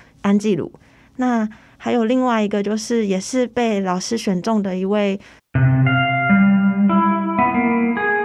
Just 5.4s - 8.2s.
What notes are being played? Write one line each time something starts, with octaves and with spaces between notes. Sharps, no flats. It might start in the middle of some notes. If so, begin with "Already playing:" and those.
C3
F5
G3
E4
B3
A#3
G#4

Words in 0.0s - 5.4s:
安纪鲁。那还有另外一个，就是也是被老师选中的一位